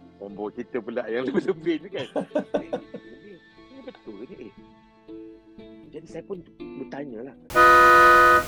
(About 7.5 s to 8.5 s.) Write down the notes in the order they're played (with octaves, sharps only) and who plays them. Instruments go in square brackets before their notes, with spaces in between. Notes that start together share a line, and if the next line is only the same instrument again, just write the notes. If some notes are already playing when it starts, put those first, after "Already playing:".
[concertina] F4 B4 D#5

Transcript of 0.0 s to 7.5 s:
nombor kita pula yang lebih-lebih tu kan. Eh, ini, ini betul ke ni? Eh. Jadi saya pun bertanya lah.